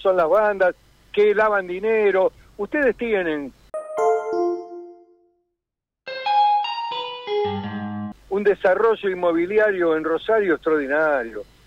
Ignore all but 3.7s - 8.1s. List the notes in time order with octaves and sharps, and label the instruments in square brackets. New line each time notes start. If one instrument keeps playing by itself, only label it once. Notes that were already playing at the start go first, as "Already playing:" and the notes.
[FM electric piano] D#5
A4 F5 C6
F4
[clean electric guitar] C5
G#5
A#5
B4
G#4
G2
G#2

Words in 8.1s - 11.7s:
un desarrollo inmobiliario en Rosario extraordinario.